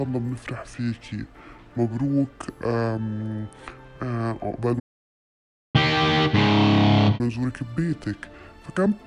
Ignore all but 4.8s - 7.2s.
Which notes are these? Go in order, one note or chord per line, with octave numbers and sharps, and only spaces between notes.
D#3 G4
G#2 C#3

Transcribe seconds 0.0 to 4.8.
الله بنفرح فيكي مبروك عقبال